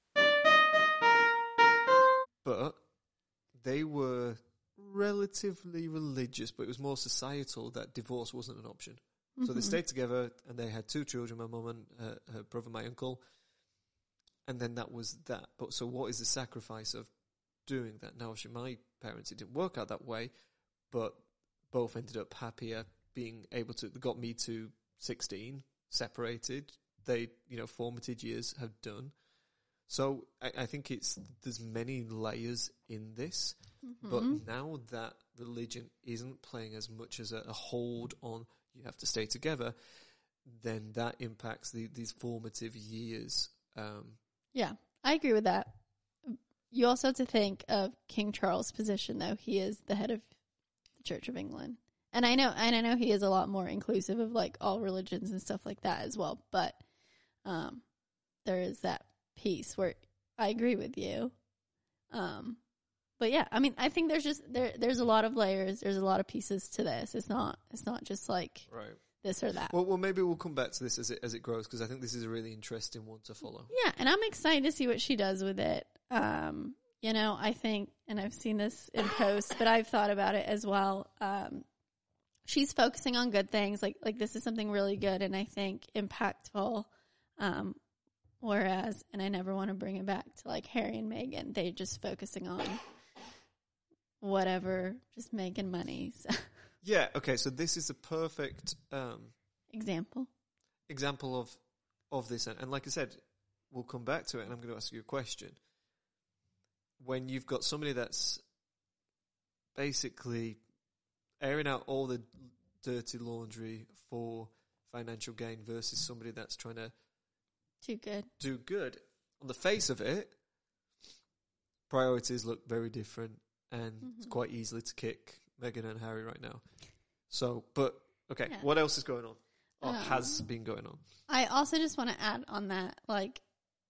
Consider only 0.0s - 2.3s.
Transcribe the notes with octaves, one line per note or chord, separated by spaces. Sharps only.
D5
D#5
D#5
A#4
A#4
C5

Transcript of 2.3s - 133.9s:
But they were relatively religious, but it was more societal that divorce wasn't an option. So Mm-hmm. they stayed together and they had two children, my mum and uh, her brother, my uncle. And then that was that. But so what is the sacrifice of doing that? Now, actually, my parents, it didn't work out that way, but both ended up happier being able to, got me to 16, separated. They, you know, formative years have done. So I, I think it's there's many layers in this, but now that religion isn't playing as much as a, a hold on you have to stay together, then that impacts the, these formative years. Um, Yeah, I agree with that. You also have to think of King Charles' position, though. He is the head of the Church of England. And I know, and I know he is a lot more inclusive of like all religions and stuff like that as well. But, um, there is that piece where I agree with you. Um, but yeah, I mean, I think there's just, there, there's a lot of layers. There's a lot of pieces to this. It's not, it's not just like right. this or that. Well, well, maybe we'll come back to this as it as it grows because I think this is a really interesting one to follow. Yeah, and I'm excited to see what she does with it. Um, you know, I think, and I've seen this in posts, but I've thought about it as well. Um, she's focusing on good things, like like this is something really good, and I think impactful. Um, whereas, and I never want to bring it back to like Harry and Meghan. They just focusing on whatever, just making money. So, Yeah. Okay. So this is a perfect um, example. example of of this, and, and like I said, we'll come back to it, and I'm going to ask you a question. When you've got somebody that's basically airing out all the dirty laundry for financial gain versus somebody that's trying to Too good. do good, on the face of it, priorities look very different, and it's quite easily to kick Meghan and Harry right now. So, but okay, Yeah. what else is going on, or Um, has been going on? I also just want to add on that, like